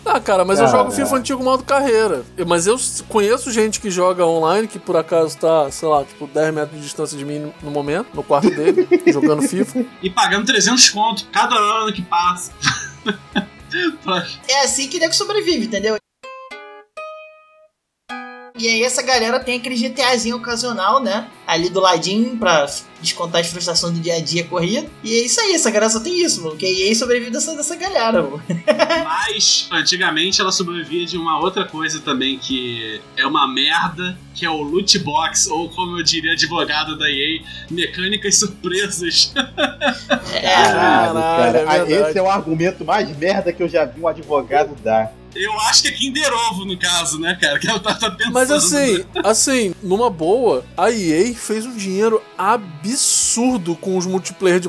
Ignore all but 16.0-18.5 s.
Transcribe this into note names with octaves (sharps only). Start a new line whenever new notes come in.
C5
D4 G#4
D#5
B3 G5 G#5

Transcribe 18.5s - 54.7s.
E aí essa galera tem aquele GTAzinho ocasional, né? Ali do ladinho pra descontar as frustrações do dia a dia corrido. E é isso aí, essa galera só tem isso, mano. Que a EA sobrevive dessa, dessa galera, mano. Mas, antigamente, ela sobrevivia de uma outra coisa também que é uma merda, que é o loot box, ou como eu diria, advogado da EA, mecânicas surpresas. É, Caralho, cara. é esse é o argumento mais merda que eu já vi um advogado dar. Eu acho que é Kinder Ovo, no caso, né, cara? Que ela tá, tá pensando. Mas assim, assim, numa boa, a EA fez um dinheiro absurdo com os multiplayer de